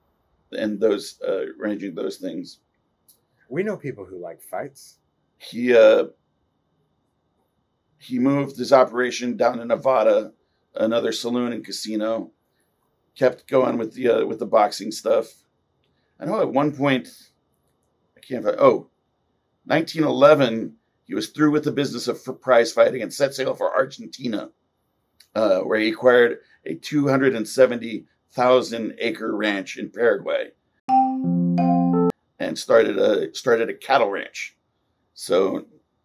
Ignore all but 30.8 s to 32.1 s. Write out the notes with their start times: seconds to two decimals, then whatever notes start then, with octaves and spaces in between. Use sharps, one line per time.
30.88 C4 G5
31.24 F3
31.58 C4 F5
31.93 A4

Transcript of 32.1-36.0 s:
and started a started a cattle ranch. So